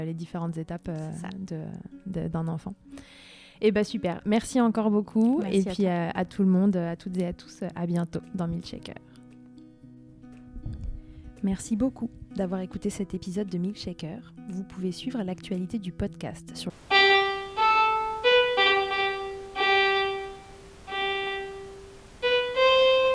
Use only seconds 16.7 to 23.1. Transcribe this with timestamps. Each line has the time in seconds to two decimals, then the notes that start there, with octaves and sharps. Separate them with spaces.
16.91 G4
17.57 A4
18.24 B4
18.57 G4
18.91 G4
19.57 G4
20.89 G4
22.23 B4
22.56 C5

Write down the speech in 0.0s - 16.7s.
les différentes étapes d'un enfant. Et eh bah super, merci encore beaucoup. et puis à, à, tout le monde, à toutes et à tous, à bientôt dans Milkshaker. Merci beaucoup d'avoir écouté cet épisode de Milkshaker. Vous pouvez suivre l'actualité du podcast sur